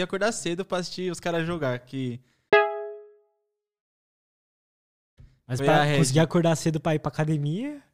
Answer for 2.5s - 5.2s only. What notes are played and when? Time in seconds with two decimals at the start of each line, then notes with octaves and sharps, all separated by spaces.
2.53 G#4 E5 G#5 G#6